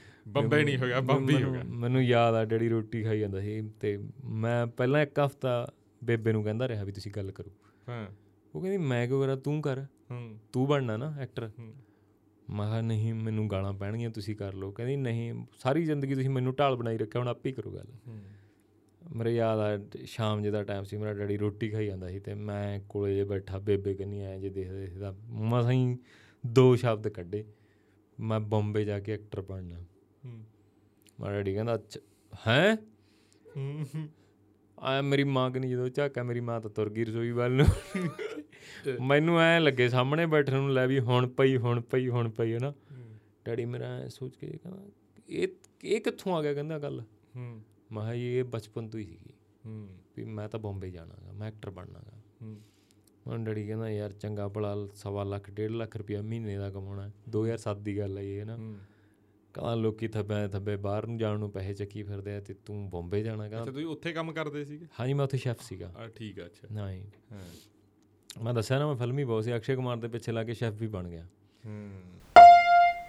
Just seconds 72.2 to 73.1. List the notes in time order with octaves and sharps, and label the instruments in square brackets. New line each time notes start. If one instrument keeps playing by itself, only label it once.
[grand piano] F5